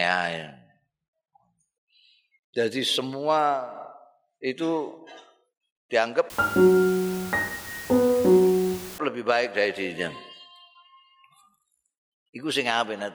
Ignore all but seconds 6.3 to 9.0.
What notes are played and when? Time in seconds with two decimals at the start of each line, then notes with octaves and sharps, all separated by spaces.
6.38 F6
6.56 F#3
7.33 A#6
7.90 B3
8.25 F#3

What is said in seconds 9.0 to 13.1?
lebih baik dari dirinya. Iku sing apik nek